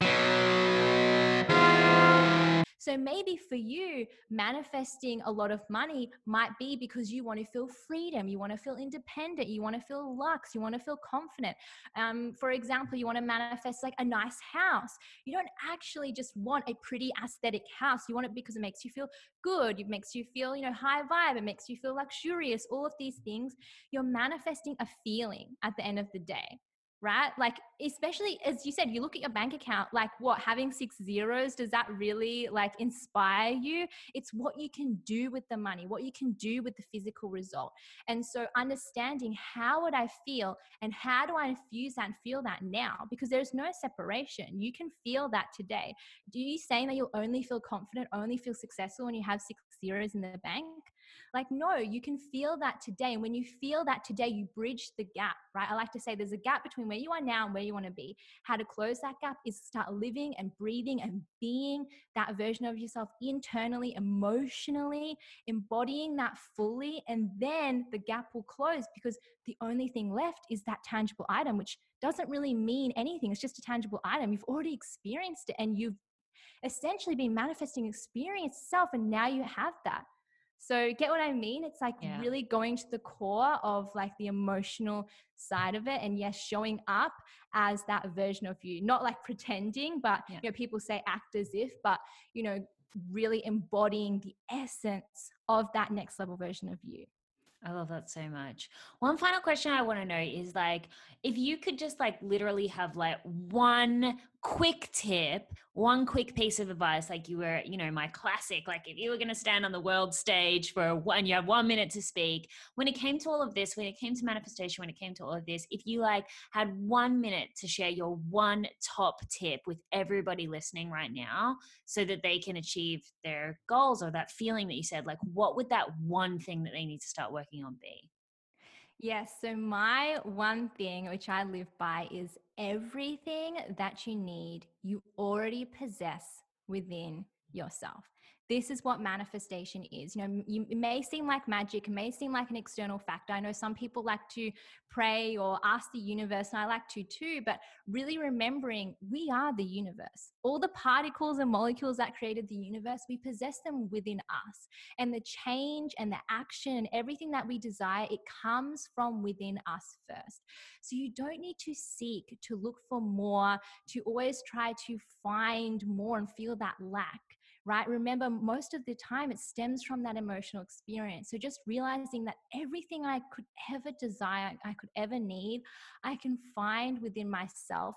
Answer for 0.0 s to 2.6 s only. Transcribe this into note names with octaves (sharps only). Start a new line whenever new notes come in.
B2 F#3
G#2 E3 B3 F4 F5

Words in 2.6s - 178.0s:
So maybe for you, manifesting a lot of money might be because you want to feel freedom, you want to feel independent, you want to feel lux, you want to feel confident. Um, for example, you want to manifest like a nice house. You don't actually just want a pretty aesthetic house. You want it because it makes you feel good, it makes you feel, you know, high vibe, it makes you feel luxurious, all of these things. You're manifesting a feeling at the end of the day right? Like, especially as you said, you look at your bank account, like what, having six zeros, does that really like inspire you? It's what you can do with the money, what you can do with the physical result. And so understanding how would I feel and how do I infuse that and feel that now? Because there's no separation. You can feel that today. Do you saying that you'll only feel confident, only feel successful when you have six zeros in the bank? Like, no, you can feel that today. And when you feel that today, you bridge the gap, right? I like to say there's a gap between where you are now and where you want to be. How to close that gap is start living and breathing and being that version of yourself internally, emotionally, embodying that fully. And then the gap will close because the only thing left is that tangible item, which doesn't really mean anything. It's just a tangible item. You've already experienced it and you've essentially been manifesting experience self. And now you have that. So get what I mean? It's like yeah. really going to the core of like the emotional side of it and yes, showing up as that version of you. Not like pretending, but yeah. you know, people say act as if, but you know, really embodying the essence of that next level version of you. I love that so much. One final question I want to know is like if you could just like literally have like one quick tip, one quick piece of advice, like you were, you know, my classic, like if you were going to stand on the world stage for one, you have one minute to speak. When it came to all of this, when it came to manifestation, when it came to all of this, if you like had one minute to share your one top tip with everybody listening right now so that they can achieve their goals or that feeling that you said, like what would that one thing that they need to start working on be? Yes. So, my one thing which I live by is everything that you need, you already possess within yourself. This is what manifestation is. You know, you, it may seem like magic, it may seem like an external factor. I know some people like to pray or ask the universe, and I like to too, but really remembering we are the universe. All the particles and molecules that created the universe, we possess them within us. And the change and the action and everything that we desire, it comes from within us first. So you don't need to seek to look for more, to always try to find more and feel that lack right? Remember, most of the time it stems from that emotional experience. So just realizing that everything I could ever desire, I could ever need, I can find within myself.